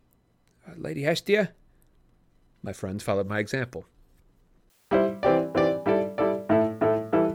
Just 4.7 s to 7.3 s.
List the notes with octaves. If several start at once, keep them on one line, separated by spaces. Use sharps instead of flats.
G3 E4 C5
E3 C4 G4 D5
E3 C4 G4 D5
G3 E4 A4 D5
G3 E4 A4 D5
A2 A3 E4 A4
A2 A3 E4 A4
E3 G3 E4 A4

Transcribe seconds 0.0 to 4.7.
Uh, Lady Hestia? My friends followed my example.